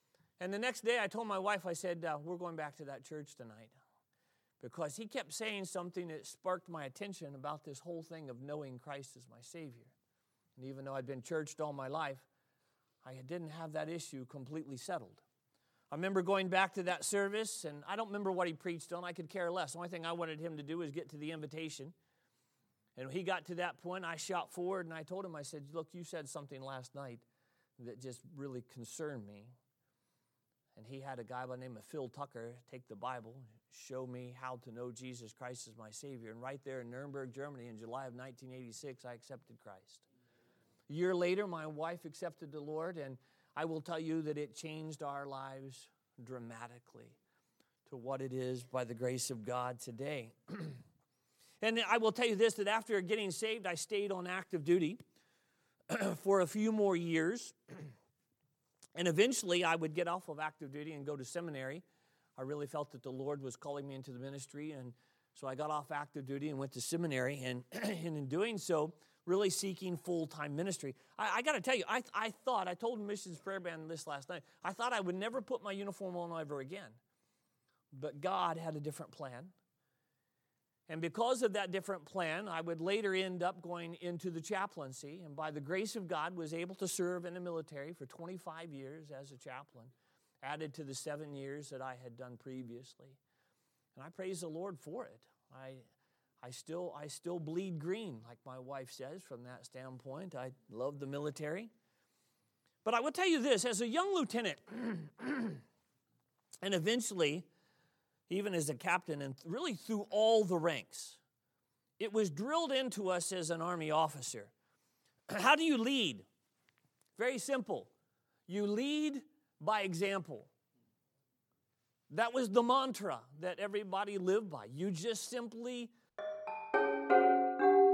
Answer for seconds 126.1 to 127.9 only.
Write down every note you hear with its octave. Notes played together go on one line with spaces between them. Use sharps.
D#5
A5
C#4 E4 G#4 C#5 G5 A5
C#4 F#4 G#4 C5 C#5 F#5
D4 G4 F#5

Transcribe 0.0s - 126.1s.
And the next day, I told my wife, I said, uh, We're going back to that church tonight. Because he kept saying something that sparked my attention about this whole thing of knowing Christ as my Savior. And even though I'd been churched all my life, I didn't have that issue completely settled. I remember going back to that service, and I don't remember what he preached on. I could care less. The only thing I wanted him to do was get to the invitation. And when he got to that point, I shot forward and I told him, I said, Look, you said something last night that just really concerned me. And he had a guy by the name of Phil Tucker take the Bible, show me how to know Jesus Christ as my Savior. And right there in Nuremberg, Germany, in July of 1986, I accepted Christ. Year later, my wife accepted the Lord, and I will tell you that it changed our lives dramatically to what it is by the grace of God today. and I will tell you this that after getting saved, I stayed on active duty for a few more years. and eventually, I would get off of active duty and go to seminary. I really felt that the Lord was calling me into the ministry, and so I got off active duty and went to seminary. And, and in doing so, really seeking full time ministry. I, I got to tell you, I, I thought, I told Missions Prayer Band this last night, I thought I would never put my uniform on ever again. But God had a different plan. And because of that different plan, I would later end up going into the chaplaincy, and by the grace of God, was able to serve in the military for 25 years as a chaplain, added to the seven years that I had done previously. And I praise the Lord for it. I, I still, I still bleed green, like my wife says, from that standpoint. I love the military. But I will tell you this as a young lieutenant, and eventually, even as a captain, and really through all the ranks, it was drilled into us as an Army officer. How do you lead? Very simple. You lead by example. That was the mantra that everybody lived by. You just simply